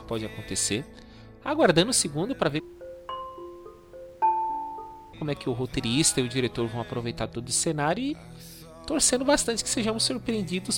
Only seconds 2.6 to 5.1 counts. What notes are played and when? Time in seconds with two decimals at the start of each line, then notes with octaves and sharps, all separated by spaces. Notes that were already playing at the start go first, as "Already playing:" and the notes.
Already playing: F4
2.81 C5
3.09 C5 C6
3.38 F4
3.66 A4
3.93 C5
4.22 F4 A5
4.50 D4
4.78 A4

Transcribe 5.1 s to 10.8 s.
como é que o roteirista e o diretor vão aproveitar todo esse cenário e torcendo bastante que sejamos surpreendidos